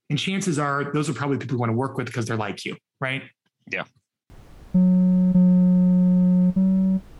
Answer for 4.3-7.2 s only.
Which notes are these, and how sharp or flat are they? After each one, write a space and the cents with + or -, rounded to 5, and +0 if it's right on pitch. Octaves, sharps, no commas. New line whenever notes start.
F#3 -20
F#3 -35
F#3 +40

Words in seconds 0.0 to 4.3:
And chances are those are probably people you want to work with because they're like you, right? Yeah.